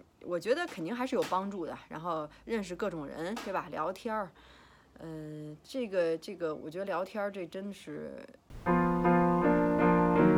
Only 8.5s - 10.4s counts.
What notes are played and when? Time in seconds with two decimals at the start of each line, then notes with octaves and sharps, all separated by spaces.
8.66 F3 B3 F4
9.04 F3 B3 F4
9.41 F3 A#3 D4
9.79 F3 A#3 D4
10.16 D#3 F#3 A#3